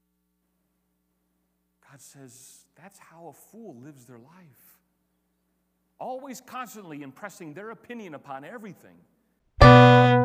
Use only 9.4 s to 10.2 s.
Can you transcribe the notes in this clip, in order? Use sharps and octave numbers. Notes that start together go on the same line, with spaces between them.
B2 B3 D5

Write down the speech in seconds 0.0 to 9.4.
God says that's how a fool lives their life. Always constantly impressing their opinion upon everything